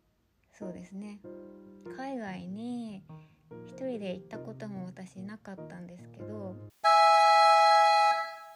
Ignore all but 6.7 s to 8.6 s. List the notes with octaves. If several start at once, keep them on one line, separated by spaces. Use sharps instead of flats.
E5 G#5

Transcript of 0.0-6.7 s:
そうですね。海外に一人で行ったことも私なかったんですけど